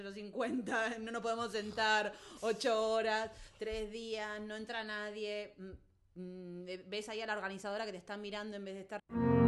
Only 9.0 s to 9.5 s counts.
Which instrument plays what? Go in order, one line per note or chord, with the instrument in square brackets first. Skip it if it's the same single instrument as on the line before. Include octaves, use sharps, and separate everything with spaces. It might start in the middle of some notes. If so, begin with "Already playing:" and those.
[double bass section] F2 C3 A#3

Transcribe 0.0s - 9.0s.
0,50, no nos podemos sentar ocho horas, tres días, no entra nadie. Mm, mm, ves ahí a la organizadora que te está mirando en vez de estar